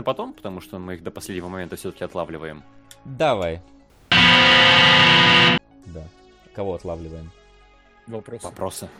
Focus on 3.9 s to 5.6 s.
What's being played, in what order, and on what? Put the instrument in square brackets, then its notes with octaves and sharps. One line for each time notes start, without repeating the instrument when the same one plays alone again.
[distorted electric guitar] F3 B3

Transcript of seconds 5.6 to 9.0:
Да. Кого отлавливаем? Вопрос. Вопросы.